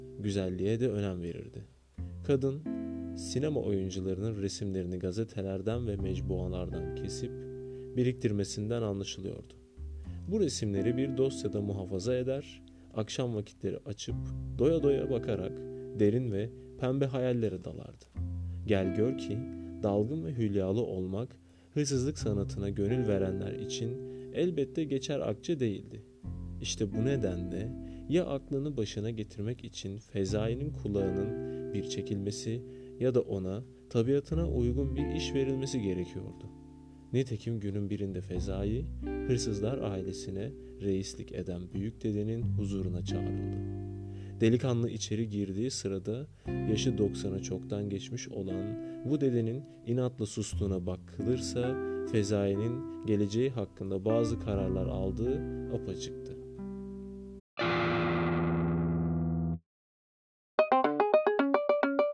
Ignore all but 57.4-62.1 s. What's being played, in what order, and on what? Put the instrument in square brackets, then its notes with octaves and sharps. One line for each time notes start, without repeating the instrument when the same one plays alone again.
[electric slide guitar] E2 F4 D5
[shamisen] D#5
C4
D3
G#4
D#5
G#4
C#4
D5
D5
C#4
D5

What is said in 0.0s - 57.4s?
güzelliğe de önem verirdi. Kadın sinema oyuncularının resimlerini gazetelerden ve mecbualardan kesip biriktirmesinden anlaşılıyordu. Bu resimleri bir dosyada muhafaza eder, akşam vakitleri açıp doya doya bakarak derin ve pembe hayallere dalardı. Gel gör ki dalgın ve hülyalı olmak hırsızlık sanatına gönül verenler için elbette geçer akçe değildi. İşte bu nedenle ya aklını başına getirmek için fezainin kulağının bir çekilmesi ya da ona tabiatına uygun bir iş verilmesi gerekiyordu. Nitekim günün birinde Fezai, hırsızlar ailesine reislik eden büyük dedenin huzuruna çağrıldı. Delikanlı içeri girdiği sırada yaşı 90'a çoktan geçmiş olan bu dedenin inatla sustuğuna bakılırsa Fezai'nin geleceği hakkında bazı kararlar aldığı apaçıktı.